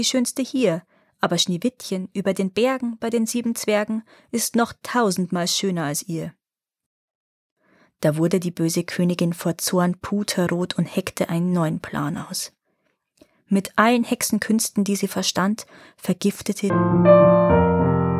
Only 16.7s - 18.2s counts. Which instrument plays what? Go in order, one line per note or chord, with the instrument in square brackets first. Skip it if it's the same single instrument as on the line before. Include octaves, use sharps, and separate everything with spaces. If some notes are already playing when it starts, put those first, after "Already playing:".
Already playing: [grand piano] A2 F3 C5
F3
D5
F3
F2 A#4
C3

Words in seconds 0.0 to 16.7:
schönste hier, aber Schneewittchen über den Bergen bei den sieben Zwergen ist noch tausendmal schöner als ihr. Da wurde die böse Königin vor Zorn puterrot und heckte einen neuen Plan aus. Mit allen Hexenkünsten, die sie verstand, vergiftete